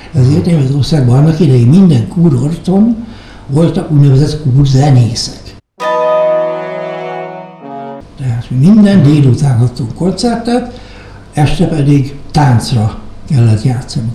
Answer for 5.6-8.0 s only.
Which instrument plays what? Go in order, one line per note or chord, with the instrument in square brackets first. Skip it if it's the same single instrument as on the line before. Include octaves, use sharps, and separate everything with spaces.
[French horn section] E3 F#3 [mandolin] B3 D#5 A5
[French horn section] C#3 A#3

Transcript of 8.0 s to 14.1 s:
Tehát mi minden délután adtunk koncertet, este pedig táncra kellett játszani.